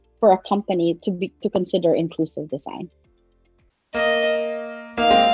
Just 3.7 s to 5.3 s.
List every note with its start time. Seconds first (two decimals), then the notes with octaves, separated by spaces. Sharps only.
3.95 A#3 D#5
4.97 A#3 D#4 F5
5.11 G#3 C4